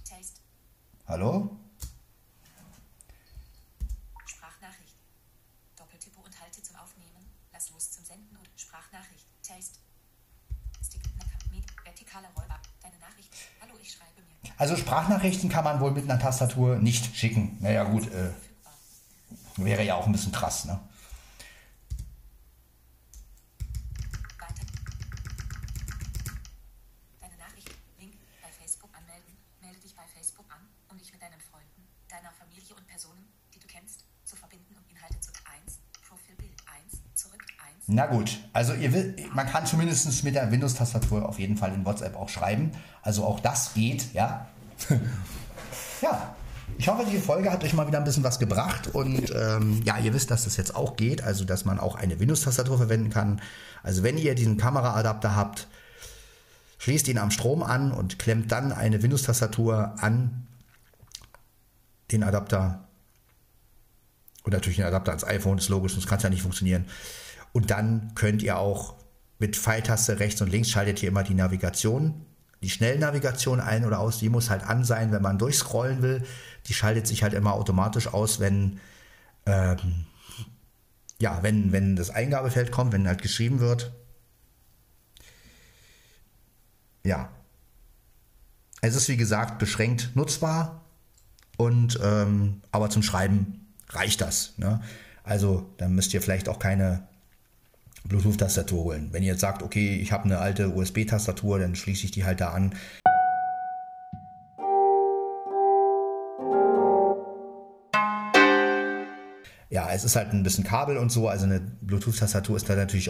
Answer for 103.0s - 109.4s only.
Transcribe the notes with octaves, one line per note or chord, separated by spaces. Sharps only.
F#5
G4 A#4 F5 G5
E4 G4
C3 E3 C4
A#2 G#3 F5 G#5
G#2 F#3 G3
G#3
G#3 D4 G4 C5 F#5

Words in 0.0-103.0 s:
Taste. Hallo? Sprachnachricht. Doppeltippe und halte zum Aufnehmen. Lass los zum Senden oder Sprachnachricht. Taste. Stick, Nackam, Med, vertikaler Rollbar. Deine Nachricht. Hallo, ich schreibe mir. Also Sprachnachrichten kann man wohl mit einer Tastatur nicht schicken. Naja gut, äh, wäre ja auch ein bisschen krass, ne? Weiter. Deine Nachricht. Link bei Facebook anmelden. Melde dich bei Facebook an, um dich mit deinen Freunden, deiner Familie und Personen, die du kennst, zu verbinden und Inhalte zu 1, Profilbild 1, zurück 1. Na gut, also ihr wisst, man kann zumindest mit der Windows-Tastatur auf jeden Fall in WhatsApp auch schreiben. Also auch das geht, ja. ja, ich hoffe, die Folge hat euch mal wieder ein bisschen was gebracht und ähm, ja, ihr wisst, dass das jetzt auch geht, also dass man auch eine Windows-Tastatur verwenden kann. Also wenn ihr diesen Kameraadapter habt, schließt ihn am Strom an und klemmt dann eine Windows-Tastatur an den Adapter und natürlich den Adapter ans iPhone, ist logisch, sonst kann es ja nicht funktionieren. Und dann könnt ihr auch mit Pfeiltaste rechts und links schaltet ihr immer die Navigation, die Schnellnavigation ein oder aus. Die muss halt an sein, wenn man durchscrollen will. Die schaltet sich halt immer automatisch aus, wenn, ähm, ja, wenn, wenn das Eingabefeld kommt, wenn halt geschrieben wird. Ja. Es ist wie gesagt beschränkt nutzbar und ähm, aber zum Schreiben reicht das. Ne? Also dann müsst ihr vielleicht auch keine Bluetooth-Tastatur holen. Wenn ihr jetzt sagt, okay, ich habe eine alte USB-Tastatur, dann schließe ich die halt da an.